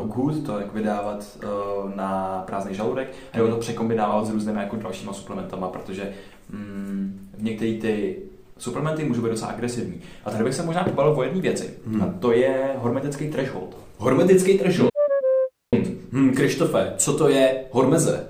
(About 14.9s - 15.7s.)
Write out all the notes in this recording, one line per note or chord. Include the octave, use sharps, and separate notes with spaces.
D5
C#5
C5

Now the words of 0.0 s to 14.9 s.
Good, to jak vydávat uh, na prázdný žaludek, a nebo to překombinávat s různými jako dalšíma suplementama, protože mm, v některé ty suplementy můžou být docela agresivní. A tady bych se možná pobavil o jedné věci. Hmm. A to je hormetický threshold. Hormetický threshold.